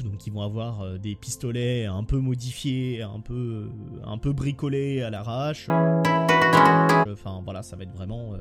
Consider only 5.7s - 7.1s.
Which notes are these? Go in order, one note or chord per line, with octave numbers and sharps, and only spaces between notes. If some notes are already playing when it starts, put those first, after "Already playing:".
Already playing: E3 C#4 E4 G#4
E4
F#4 B4
F#4
E3 G#3 C#4 E4
F#4
E4 G#4